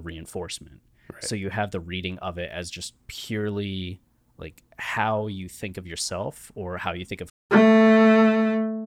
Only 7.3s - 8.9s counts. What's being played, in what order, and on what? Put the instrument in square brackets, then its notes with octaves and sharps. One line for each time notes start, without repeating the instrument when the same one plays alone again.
[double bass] A3